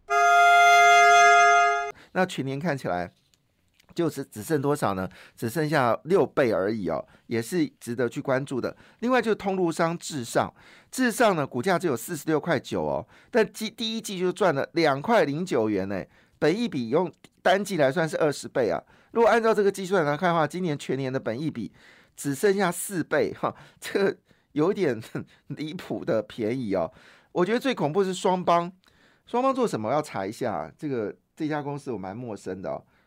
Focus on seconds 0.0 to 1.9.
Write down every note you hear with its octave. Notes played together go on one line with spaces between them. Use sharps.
G#4 F5